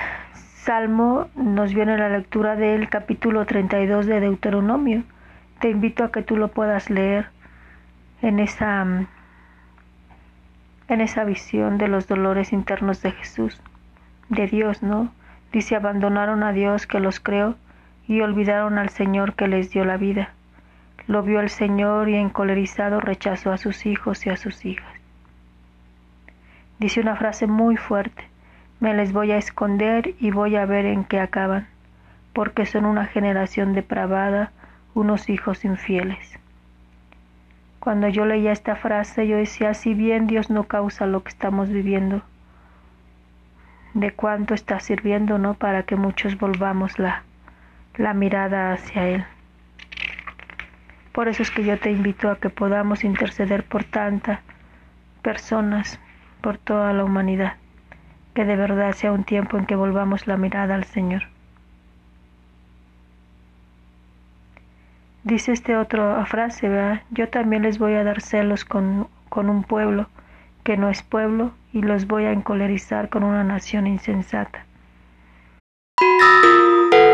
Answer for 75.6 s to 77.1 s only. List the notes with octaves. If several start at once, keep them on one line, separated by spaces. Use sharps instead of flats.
F#4 B5
D#6 E6 A6 A#6
F4 A#4 D#6
A4 B4 F#5